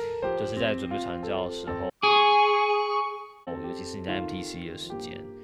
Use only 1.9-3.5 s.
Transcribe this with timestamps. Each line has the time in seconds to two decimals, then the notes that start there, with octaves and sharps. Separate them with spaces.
2.03 G#4 C#6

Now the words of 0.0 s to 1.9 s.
就是在准备传教的时候，